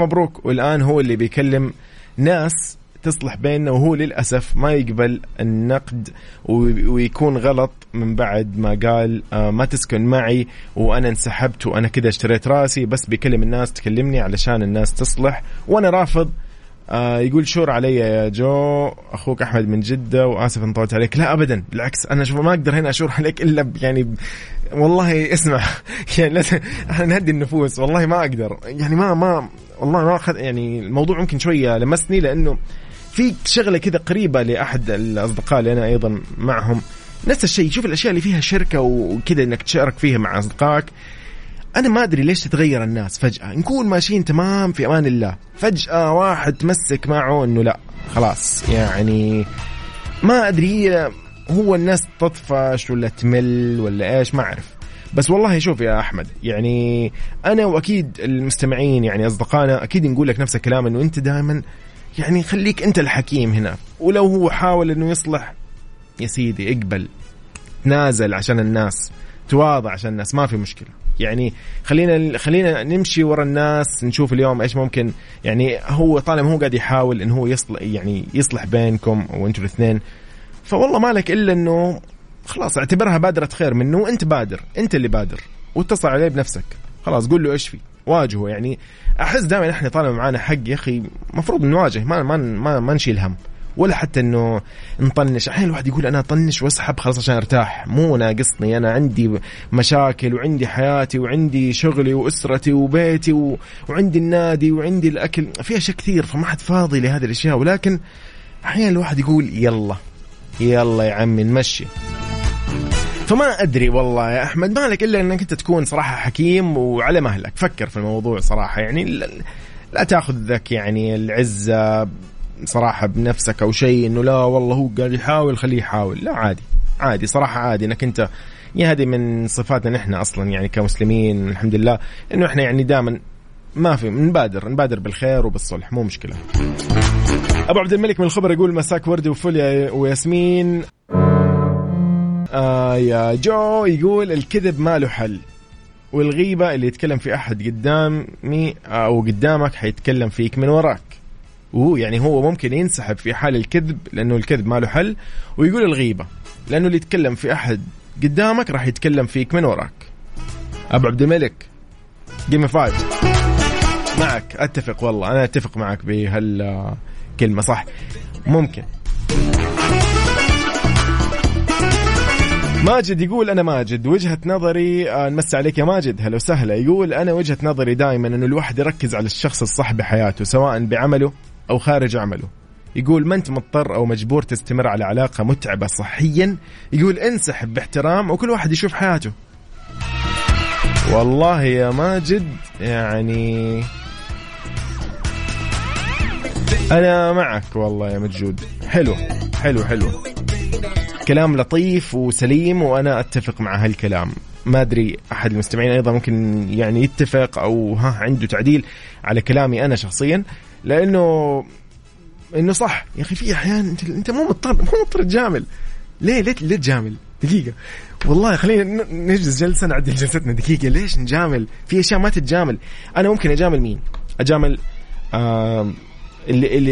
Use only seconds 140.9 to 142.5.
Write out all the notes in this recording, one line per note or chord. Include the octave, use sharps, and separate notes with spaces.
F#2 D3
F3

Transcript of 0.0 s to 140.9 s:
مبروك. والآن هو اللي بيكلم ناس تصلح بيننا وهو للأسف ما يقبل النقد ويكون غلط من بعد ما قال آه ما تسكن معي وأنا انسحبت وأنا كذا اشتريت رأسي بس بيكلم الناس تكلمني علشان الناس تصلح وأنا رافض آه يقول شور علي يا جو أخوك أحمد من جدة وآسف إن طولت عليك. لا ابدا بالعكس أنا شوف ما أقدر هنا أشور عليك إلا يعني والله اسمع يعني إحنا نهدي النفوس والله ما أقدر. يعني ما ما والله ما اخذ يعني الموضوع ممكن شوية لمسني لأنه في شغلة كذا قريبة لأحد الأصدقاء اللي أنا أيضا معهم. نفس الشيء شوف الأشياء اللي فيها شركة وكذا إنك تشارك فيها مع أصدقائك. أنا ما أدري ليش تتغير الناس فجأة. نكون ماشيين تمام في أمان الله. فجأة واحد تمسك معه إنه لا خلاص. يعني ما أدري هو الناس تطفش ولا تمل ولا إيش ما أعرف. بس والله شوف يا أحمد يعني أنا وأكيد المستمعين يعني أصدقائنا أكيد نقول لك نفس الكلام إنه أنت دائما يعني خليك أنت الحكيم هنا. ولو هو حاول إنه يصلح يا سيدي اقبل. تنازل عشان الناس تواضع عشان الناس ما في مشكلة. يعني خلينا خلينا نمشي ورا الناس نشوف اليوم إيش ممكن. يعني هو طالما هو قاعد يحاول انه هو يصلح يعني يصلح بينكم وأنتم الاثنين فوالله ما لك إلا إنه خلاص اعتبرها بادرة خير منه وأنت بادر أنت اللي بادر واتصل عليه بنفسك. خلاص قول له إيش في واجهه. يعني أحس دائما إحنا طالما معانا حق يا أخي المفروض نواجه ما ما ما, ما نشيل هم. ولا حتى إنه نطنش. أحيانا الواحد يقول أنا أطنش وأسحب خلاص عشان أرتاح. مو ناقصني. أنا عندي مشاكل وعندي حياتي وعندي شغلي وأسرتي وبيتي و... وعندي النادي وعندي الأكل. في أشياء كثير فما حد فاضي لهذه الأشياء. ولكن أحيانا الواحد يقول يلا يلا يا عمي نمشي. فما أدري والله يا أحمد ما لك إلا إنك أنت تكون صراحة حكيم وعلى مهلك. فكر في الموضوع صراحة. يعني لا, لا تأخذ ذاك يعني العزة. صراحة بنفسك أو شيء إنه لا والله هو قاعد يحاول خليه يحاول. لا عادي. عادي صراحة عادي. إنك أنت يا هذه من صفاتنا نحن أصلا يعني كمسلمين الحمد لله. إنه إحنا يعني دائما ما في نبادر نبادر بالخير وبالصلح مو مشكلة. أبو عبد الملك من الخبر يقول مساك وردي وفل يا وياسمين.